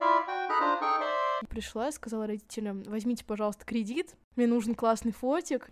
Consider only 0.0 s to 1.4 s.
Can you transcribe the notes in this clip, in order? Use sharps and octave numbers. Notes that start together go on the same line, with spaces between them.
E4 F4 D5 E5 F5
F#4 G5
D#4 G#4 A4 A#5 B5 F#6
D4 F4 C5 A#5
D#4 G#4 A4 G5 C#6
C5 D5 E5 C6